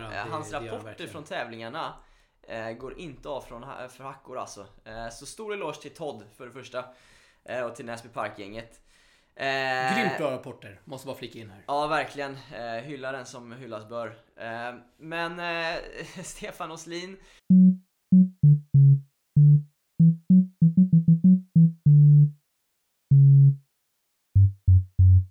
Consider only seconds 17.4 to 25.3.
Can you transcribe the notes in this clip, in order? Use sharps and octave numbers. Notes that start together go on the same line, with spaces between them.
F#3
F#3
D3
C#3
D3
E3
F#3
E3
F#3
E3
E3
F#3
E3
D3
C#3
G2
F#2
F#2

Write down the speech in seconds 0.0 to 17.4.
han. Eh, Det- Hans det rapporter verkligen. från tävlingarna eh, går inte av från för hackor alltså. Eh, så stor eloge till Todd för det första. Och till Näsby Park-gänget. Eh, Grymt bra rapporter, måste bara flika in här. Ja, verkligen. Eh, hylla den som hyllas bör. Eh, men eh, Stefan Oslin,